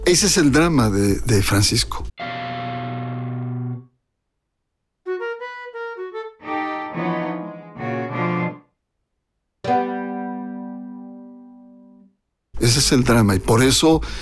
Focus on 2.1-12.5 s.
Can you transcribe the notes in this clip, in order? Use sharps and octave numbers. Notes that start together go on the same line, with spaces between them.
B2 G4 D5 F5
F#4
A#4
B4
A#4
F#4
A4
D#4 G4 A4
D3 E3 F3 B3 D#4 C#5
G#3
A#2 C#3 F#4
B2 D3 F3 G#3 D4 F4
G3 B3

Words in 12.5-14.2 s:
Ese es el drama. Y por eso